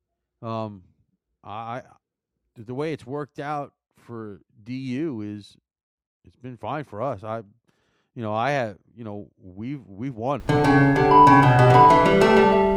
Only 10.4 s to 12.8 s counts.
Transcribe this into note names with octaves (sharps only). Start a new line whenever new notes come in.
D3 A4
C#3 G5
C#5
D3 G4
B5
C#3 G5
B2 C#5
B2 G4
E3
D3 B5
E3 E5
G3 B4
A3 G4
G3 A5
E5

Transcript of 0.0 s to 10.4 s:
um, I the way it's worked out for DU is it's been fine for us. I, you know, I have, you know, we've we've won.